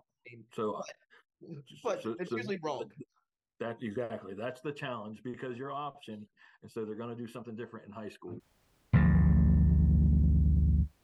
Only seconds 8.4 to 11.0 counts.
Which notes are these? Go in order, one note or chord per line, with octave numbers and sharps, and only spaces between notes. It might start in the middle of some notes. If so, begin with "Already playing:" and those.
A1 D2 G2 F3